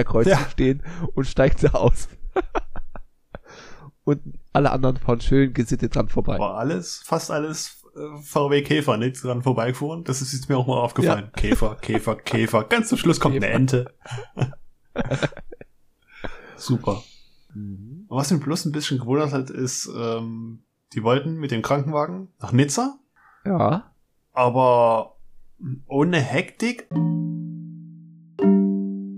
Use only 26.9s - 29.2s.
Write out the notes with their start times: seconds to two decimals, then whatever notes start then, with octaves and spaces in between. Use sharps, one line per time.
26.91 E3 A3 D4
28.39 G3 D4 G4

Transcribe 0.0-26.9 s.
Kreuzung Ja. stehen und steigt da aus. und alle anderen fahren schön gesittet dran vorbei. War alles, fast alles äh, VW Käfer, nicht dran vorbeigefahren. Das ist jetzt mir auch mal aufgefallen. Käfer, Käfer, Käfer. Ganz zum Schluss kommt eine Käfer. Ente. Super. Mhm. Was mich bloß ein bisschen gewundert hat, ist, ähm, die wollten mit dem Krankenwagen nach Nizza, Ja. aber ohne Hektik,